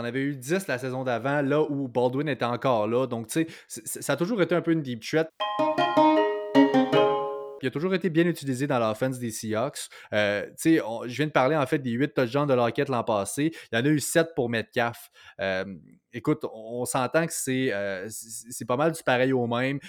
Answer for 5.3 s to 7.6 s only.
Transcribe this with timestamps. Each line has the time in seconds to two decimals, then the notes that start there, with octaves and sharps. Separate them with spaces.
5.40 D#5 G#5 C6
5.59 D#4
5.78 F4 D#5 G#5 C6
5.97 D#4
6.16 G#4 D#5 A#5
6.55 C#4 G#4 D#5 A#5
6.74 C4
6.92 D#3 G#4 C#5 G#5 C6